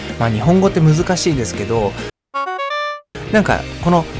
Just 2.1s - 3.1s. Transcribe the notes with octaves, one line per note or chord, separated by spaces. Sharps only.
C#4
F#4
C#5
D5